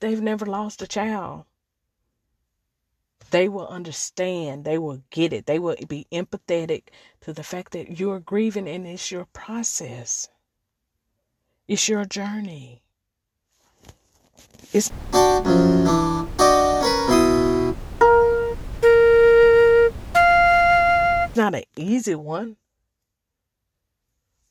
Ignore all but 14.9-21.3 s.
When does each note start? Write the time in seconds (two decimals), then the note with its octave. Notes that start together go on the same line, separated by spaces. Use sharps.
15.13 D4 F#4 D5 G5 A5
15.45 F#2 F3
15.85 E3 D4
16.39 D4 F#4 D5 D#5 G5
16.81 C#4 A#4 B4
17.08 B2 E4 C6 D#6
18.01 A#4
18.83 A#4
20.15 F5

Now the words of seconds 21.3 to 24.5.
not an easy one.